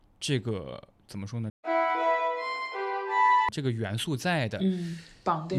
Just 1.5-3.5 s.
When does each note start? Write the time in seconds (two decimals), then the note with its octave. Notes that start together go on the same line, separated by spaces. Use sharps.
1.65 E4 F#5
1.97 B4 E5
2.38 C6
2.72 G4 B4
3.07 A5 B5